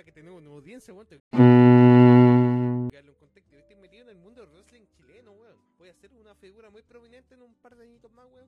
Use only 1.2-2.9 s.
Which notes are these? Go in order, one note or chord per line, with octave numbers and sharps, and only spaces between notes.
B2